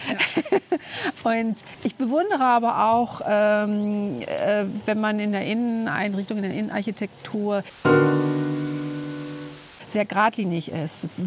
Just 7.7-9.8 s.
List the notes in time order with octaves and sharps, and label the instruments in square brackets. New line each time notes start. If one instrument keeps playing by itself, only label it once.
[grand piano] D3 D#3 B3 F#4 C6 F6